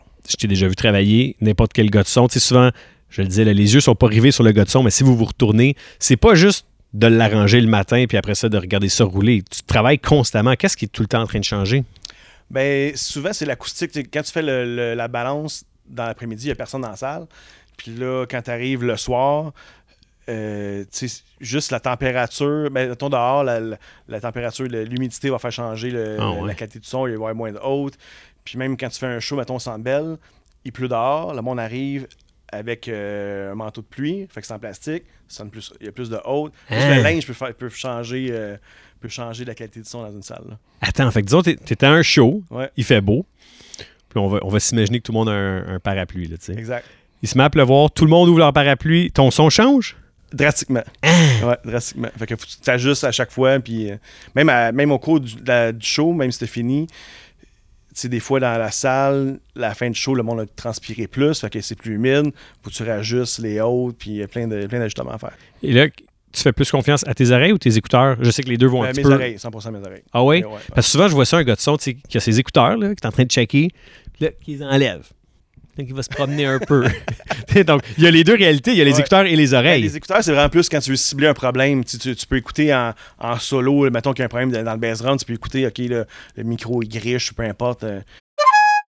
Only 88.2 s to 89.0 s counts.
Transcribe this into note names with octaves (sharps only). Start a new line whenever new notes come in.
D5
C6
G#5